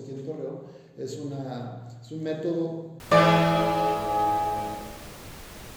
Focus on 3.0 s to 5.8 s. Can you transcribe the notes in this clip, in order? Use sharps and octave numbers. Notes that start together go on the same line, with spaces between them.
G#2 E3 D5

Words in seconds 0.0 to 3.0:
aquí en Torreón. Es, una, es un método